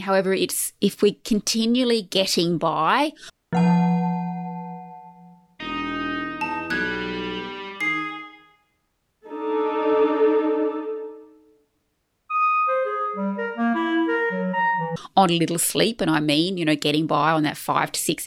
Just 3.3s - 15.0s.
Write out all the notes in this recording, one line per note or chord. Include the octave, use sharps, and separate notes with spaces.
F3 F#5 A5
E1 D#4
E2 A5
B1 G3 F#6 G#6
D#3 G#4 C7
D4 D#4 A4
D#6
C5
G#4
G3
A#4
A#3
E4
A#4
F#3
A#5
E3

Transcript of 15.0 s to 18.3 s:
on little sleep, and I mean, you know, getting by on that five to six